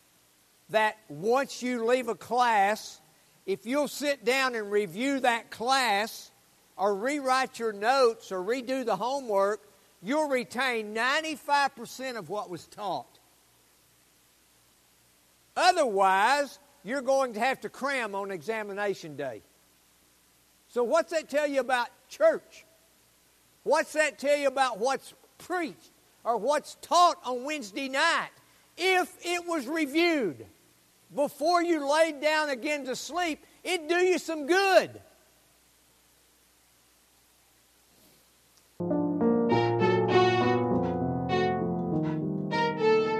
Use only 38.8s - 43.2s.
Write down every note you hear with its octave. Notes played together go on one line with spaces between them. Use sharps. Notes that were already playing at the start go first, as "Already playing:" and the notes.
Already playing: G#2 F3
D4
A#3
A#2 A#4
F#3 A4
A#2 F#4
B3
F2
C3
A3 F#4
F3
D#3
G3
D#4 A#4
A#3 A4